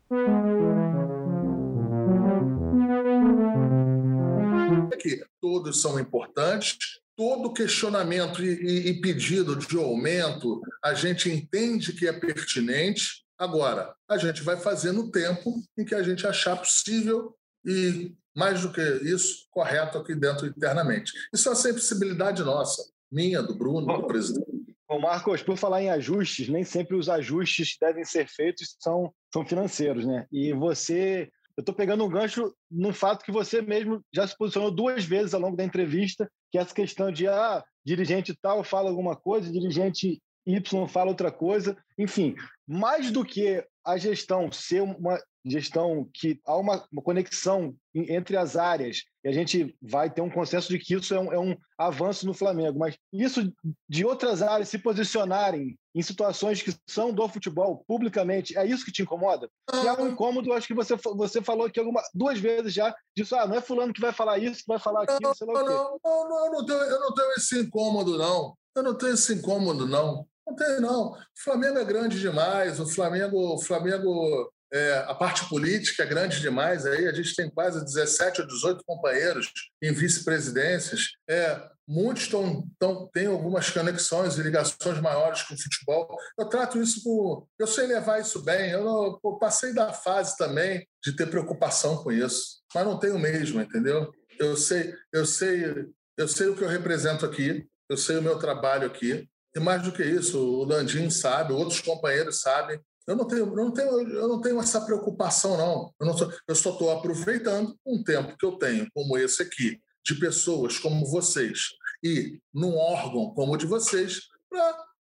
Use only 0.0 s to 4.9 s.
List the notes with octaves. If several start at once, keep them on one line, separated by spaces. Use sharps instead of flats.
B3
G#3
G#3
E3
E3
C#3
C#3
F3
C2
C2
A#2
A#2
F#3
G3
C3
E2
B3
B3
B3
A3
A3
C3
C3
C3
C3
F3
G#3
F4
E3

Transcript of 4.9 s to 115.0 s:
aqui. Todos são importantes, todo questionamento e, e, e, pedido de aumento a gente entende que é pertinente. Agora, a gente vai fazer no tempo em que a gente achar possível e, mais do que isso, correto aqui dentro internamente. Isso é uma sensibilidade nossa, minha, do Bruno, do presidente. Bom, Marcos, por falar em ajustes, nem sempre os ajustes que devem ser feitos são, são financeiros, né? E você, eu estou pegando um gancho no fato que você mesmo já se posicionou duas vezes ao longo da entrevista, que é essa questão de, ah, dirigente tal fala alguma coisa, dirigente Y fala outra coisa. Enfim, mais do que a gestão ser uma gestão que há uma, uma, conexão entre as áreas e a gente vai ter um consenso de que isso é um, é um, avanço no Flamengo, mas isso de outras áreas se posicionarem em situações que são do futebol publicamente, é isso que te incomoda? E é um incômodo, acho que você, você falou aqui alguma, duas vezes já, disso, ah, não é fulano que vai falar isso, que vai falar aquilo, não, sei lá não, não, não, eu não, tenho, eu não tenho esse incômodo, não. Eu não tenho esse incômodo, não. Não tem, não. O Flamengo é grande demais, o Flamengo, o Flamengo é, a parte política é grande demais, aí a gente tem quase 17 ou 18 companheiros em vice-presidências. É, muitos tão, tão, têm algumas conexões e ligações maiores com o futebol. Eu trato isso por. Eu sei levar isso bem. Eu, eu passei da fase também de ter preocupação com isso, mas não tenho mesmo, entendeu? Eu sei, eu sei, eu sei o que eu represento aqui, eu sei o meu trabalho aqui. E mais do que isso, o Landim sabe, outros companheiros sabem eu não tenho, eu não tenho, eu não tenho essa preocupação, não. Eu, não tô, eu só estou aproveitando um tempo que eu tenho, como esse aqui, de pessoas como vocês, e num órgão como o de vocês, para